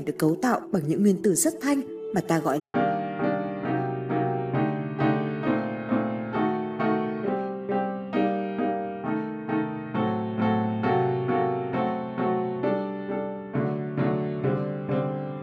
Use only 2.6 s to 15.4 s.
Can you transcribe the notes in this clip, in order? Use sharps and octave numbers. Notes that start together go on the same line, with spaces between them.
D#3 G3 A#3 D4
D#3 G3 A#3 D4
C3 F#3 A#3 D#4 G4
C3 F#3 A#3 D#4 G4
D3 A3 D#4 G4
D3 A3 D#4 G4
A#2 A3 C4 D#4
A#2 A3 C4 D#4
D#3 A3 D#4 F#4 A4
D#3 A3 D#4 F#4 A4
G3 C4 G4
G3 C4 G4
G3 A#3 D#4
G3 A#3 D#4
D#3 A3 D#4 A4
D#3 A3 D#4 A4
A2 F#3 C4 F#4 A4
A2 F#3 C4 F#4 A4
C3 F#3 A#3 F#4 A4
C3 F#3 A#3 F#4 A4
F#3 A3 C4 F#4 A4
F#3 A3 C4 F#4 A4
G3 D4 A4
G3 D4 A4
D3 F#3 A3
D3 F#3 A3
D3 G3 C4
D3 G3 C4